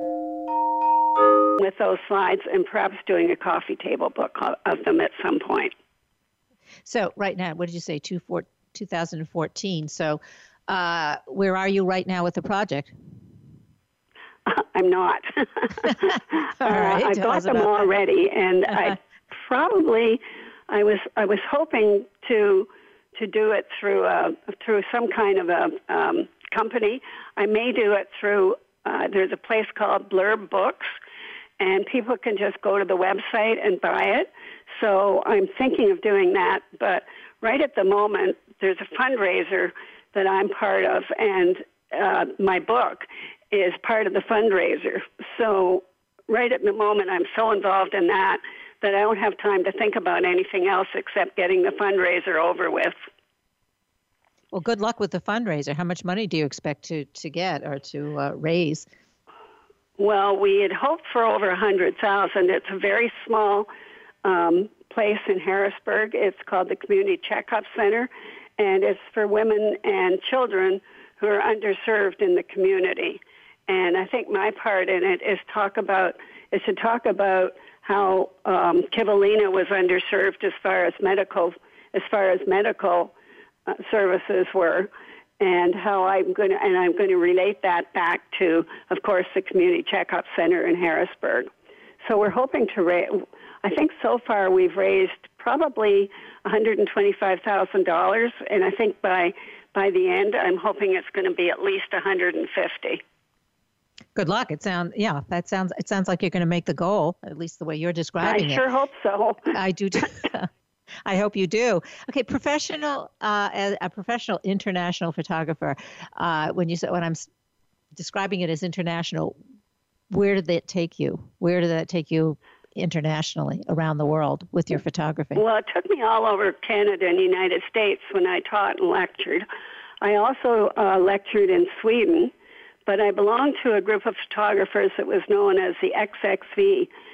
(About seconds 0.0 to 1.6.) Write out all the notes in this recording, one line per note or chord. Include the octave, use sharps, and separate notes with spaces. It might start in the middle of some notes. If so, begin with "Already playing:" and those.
Already playing: D#4 C5 F5
A#5
A#5
D#4 G#4 C5 D#6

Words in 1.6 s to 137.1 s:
with those slides and perhaps doing a coffee table book of them at some point. So, right now, what did you say, 2014? So, uh, where are you right now with the project? I'm not. all right. uh, I got them all ready, and uh-huh. I probably I was I was hoping to to do it through a, through some kind of a um, company. I may do it through. Uh, there's a place called Blurb Books, and people can just go to the website and buy it. So I'm thinking of doing that, but right at the moment, there's a fundraiser that I'm part of, and uh, my book is part of the fundraiser. So right at the moment, I'm so involved in that that I don't have time to think about anything else except getting the fundraiser over with. Well, good luck with the fundraiser. How much money do you expect to, to get or to uh, raise? Well, we had hoped for over a hundred thousand. It's a very small um, place in Harrisburg. It's called the Community Checkup Center, and it's for women and children who are underserved in the community. And I think my part in it is talk about is to talk about how um, Kivalina was underserved as far as medical as far as medical uh, services were, and how I'm going to and I'm going to relate that back to, of course, the community checkup center in Harrisburg. So we're hoping to raise. I think so far we've raised probably $125,000, and I think by by the end, I'm hoping it's going to be at least 150. Good luck. It sounds yeah. That sounds it sounds like you're going to make the goal. At least the way you're describing I it. I sure hope so. I do. I hope you do. Okay, professional, uh, a professional international photographer. Uh, when you say when I'm describing it as international, where did that take you? Where did that take you internationally around the world with your photography? Well, it took me all over Canada and the United States when I taught and lectured. I also uh, lectured in Sweden but I belonged to a group of photographers that was known as the XXV,